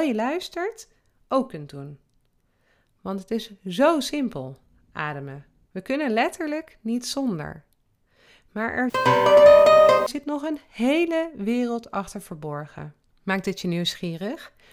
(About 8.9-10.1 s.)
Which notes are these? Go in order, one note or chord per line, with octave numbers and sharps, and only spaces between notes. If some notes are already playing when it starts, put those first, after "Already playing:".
C5
C3 G3 B4
D5
D5
D#5
D#5
C5